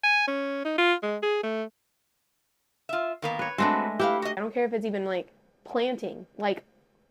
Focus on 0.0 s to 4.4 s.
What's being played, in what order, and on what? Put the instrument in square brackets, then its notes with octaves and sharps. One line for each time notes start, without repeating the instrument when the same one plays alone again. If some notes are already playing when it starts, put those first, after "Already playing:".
[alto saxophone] G#5
C#4
D#4
F4
G#3
G#4
A3
[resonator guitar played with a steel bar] F4 E5
D#3 A#3 B3
[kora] B4 C#5
[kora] G#3 A3 D4 [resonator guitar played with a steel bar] C4 F#4 B4
[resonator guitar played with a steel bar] E4 B4 F5 [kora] G4
[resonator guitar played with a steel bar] F#4 D#5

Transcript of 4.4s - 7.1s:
I don't care if it's even like planting, like